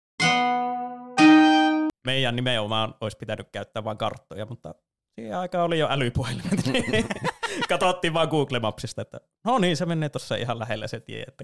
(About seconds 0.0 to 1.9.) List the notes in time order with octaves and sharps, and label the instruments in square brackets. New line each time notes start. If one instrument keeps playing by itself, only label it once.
[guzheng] B3 F#5 C6
[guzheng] D#4 D#5 [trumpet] G5